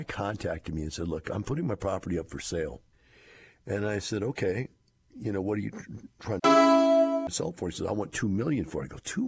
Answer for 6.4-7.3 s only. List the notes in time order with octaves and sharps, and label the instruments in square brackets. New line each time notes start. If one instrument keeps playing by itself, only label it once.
[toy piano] C#4 G#4 E6 [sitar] E4 [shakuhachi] E5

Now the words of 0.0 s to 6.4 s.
contacted me and said, Look, I'm putting my property up for sale. And I said, Okay. you know, what are you trying